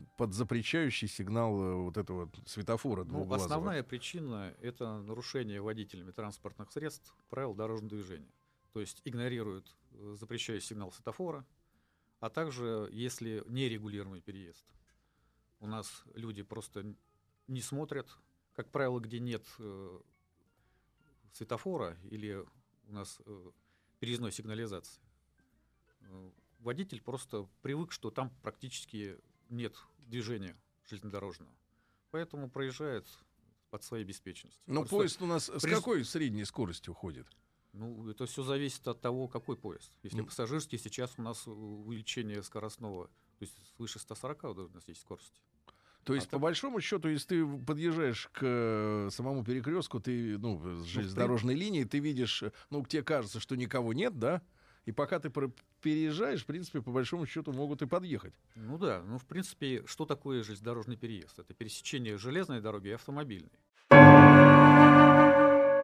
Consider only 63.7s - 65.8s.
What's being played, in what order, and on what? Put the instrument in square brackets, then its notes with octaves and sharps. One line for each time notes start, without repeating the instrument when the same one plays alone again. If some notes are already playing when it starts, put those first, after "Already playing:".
[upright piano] G1 G#2 [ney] D4 [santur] C#5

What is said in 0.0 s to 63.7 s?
под запрещающий сигнал э, вот этого светофора Ну, двуглазого? основная причина— это нарушение водителями транспортных средств правил дорожного движения. То есть игнорируют запрещающий сигнал светофора, а также, если нерегулируемый переезд. У нас люди просто не смотрят, как правило, где нет э, светофора или у нас э, переездной сигнализации. Э, Водитель просто привык, что там практически нет движения железнодорожного. Поэтому проезжает под своей беспечностью. Но Просто, поезд у нас с при- какой средней скоростью ходит? Ну, это все зависит от того, какой поезд. Если Ну. пассажирский, сейчас у нас увеличение скоростного, то есть свыше 140 у нас есть скорости. То есть, А по так- большому счету, если ты подъезжаешь к э, самому перекрестку, ты, ну, с железнодорожной линии, ты видишь, ну, тебе кажется, что никого нет, да? И пока ты про- переезжаешь, в принципе, по большому счету, могут и подъехать. Ну да, ну в принципе, что такое железнодорожный переезд? Это пересечение железной дороги и автомобильной.